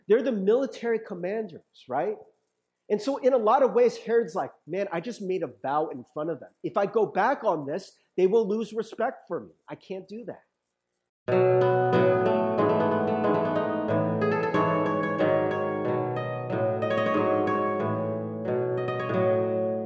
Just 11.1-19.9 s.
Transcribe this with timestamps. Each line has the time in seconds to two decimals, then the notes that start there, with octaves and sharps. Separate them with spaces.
11.28 B2 F#3
11.61 B3
11.93 A2 F#3 B3
12.26 A3
12.58 G#2 E3 G#3
12.69 A3
12.80 B3
12.91 B3
13.07 A3
13.24 G#2 E3 G#3
13.34 A3
13.45 B3
13.55 D#4
13.88 A2 E3
14.21 G#4
14.31 A4
14.43 A4
14.54 G#2 E3 C#5
14.86 C#5
15.03 C#5
15.18 G#2 D#3 F#3 C#5
15.51 C#5
15.85 B2 F#3
16.16 D#5
16.50 A2 F#3
16.82 D#5
16.90 C#5
16.97 D#5
17.06 C#5
17.14 G#2 F#3
17.47 C#5
17.80 A2 E3
18.45 B2 F#3
18.77 D#5
18.88 D#5
18.99 C#5
19.09 A2 F#3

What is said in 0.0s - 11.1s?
They're the military commanders, right? And so, in a lot of ways, Herod's like, man, I just made a vow in front of them. If I go back on this, they will lose respect for me. I can't do that.